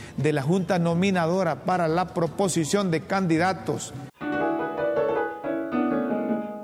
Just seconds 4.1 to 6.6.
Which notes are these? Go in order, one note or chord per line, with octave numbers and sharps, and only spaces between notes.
D4 F#4
F#4
E4 G#4
G#4 B4
B4 D5
A4 C#5
A4
G#4 B4
C#4 E4
B3 D4
A3 C#4
G#3
G#3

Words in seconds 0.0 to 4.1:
de la Junta Nominadora para la proposición de candidatos